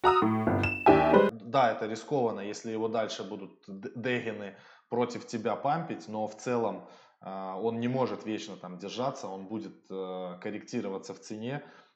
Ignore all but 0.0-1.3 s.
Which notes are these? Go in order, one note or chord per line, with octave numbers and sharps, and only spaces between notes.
F#4 A#5 D#6 E6
A2
G1 C2
E7
D#2 D4 E4 G4 E5 G#5
G3 G#3 B4 C5